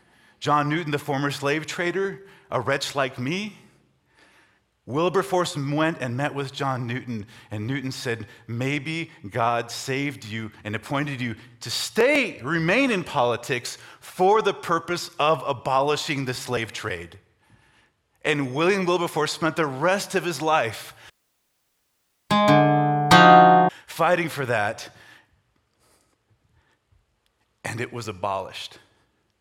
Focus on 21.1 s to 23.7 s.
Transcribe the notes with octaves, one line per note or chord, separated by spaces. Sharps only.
G#3
D3
F3 D#4 F#4 F5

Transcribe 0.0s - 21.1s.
John Newton, the former slave trader, a wretch like me, Wilberforce went and met with John Newton, and Newton said, Maybe God saved you and appointed you to stay, remain in politics for the purpose of abolishing the slave trade. And William Wilberforce spent the rest of his life